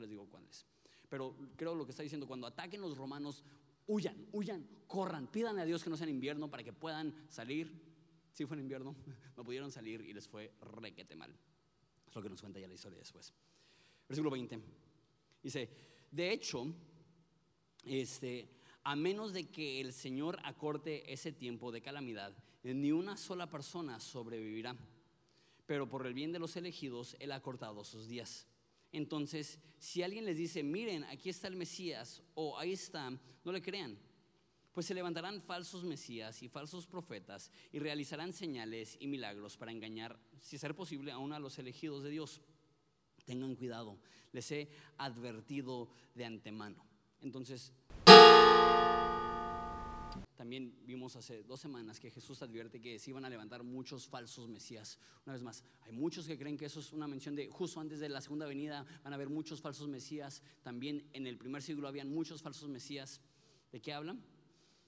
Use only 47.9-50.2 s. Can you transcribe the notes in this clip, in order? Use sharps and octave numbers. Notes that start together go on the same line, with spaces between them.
F3 A#3 F4 F#4 G#4 A4